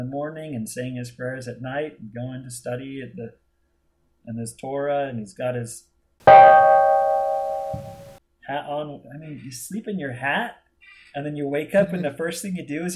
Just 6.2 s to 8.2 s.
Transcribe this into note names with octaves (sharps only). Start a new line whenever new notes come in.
C#5 D#5 G5